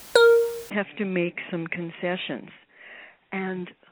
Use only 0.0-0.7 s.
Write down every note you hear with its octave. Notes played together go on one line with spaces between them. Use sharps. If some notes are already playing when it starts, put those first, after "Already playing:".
A#4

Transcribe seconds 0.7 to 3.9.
have to make some concessions. And